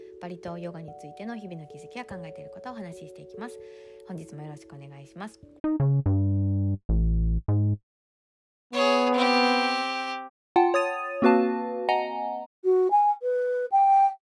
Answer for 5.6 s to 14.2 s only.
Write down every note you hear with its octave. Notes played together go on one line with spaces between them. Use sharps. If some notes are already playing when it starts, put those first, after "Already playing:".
D#4
C#3
G2
A1
G#2
B3 G#4 C#5
C4 G4
F4 F#5 G5 A5
C#5 D#6 A6 D#7
A#3 C4 F#4 B4 F5 A5
D#5 F#5 G#5 A#5
F#4
G#5
B4
G5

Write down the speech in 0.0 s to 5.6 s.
バリ島ヨガについての日々の気づきや考えていることをお話ししていきます。本日もよろしくお願いします。